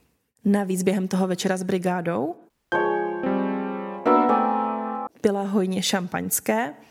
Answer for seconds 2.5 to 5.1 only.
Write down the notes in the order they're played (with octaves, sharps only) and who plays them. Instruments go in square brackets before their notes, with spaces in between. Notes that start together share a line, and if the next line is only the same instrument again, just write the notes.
[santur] F3 G#3 C#5 [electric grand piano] G6
[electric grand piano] G3 C4
[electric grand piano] A#3 D4 F#4 [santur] B3 A#4 E5
[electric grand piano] A3 [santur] C4 D5 G#5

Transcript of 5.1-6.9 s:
byla hojně šampaňské,